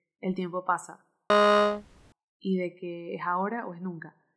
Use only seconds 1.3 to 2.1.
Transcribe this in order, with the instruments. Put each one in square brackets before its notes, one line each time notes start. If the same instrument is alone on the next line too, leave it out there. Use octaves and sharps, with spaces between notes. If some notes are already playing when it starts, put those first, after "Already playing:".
Already playing: [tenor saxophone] G#3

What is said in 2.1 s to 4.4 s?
y de que es ahora o es nunca.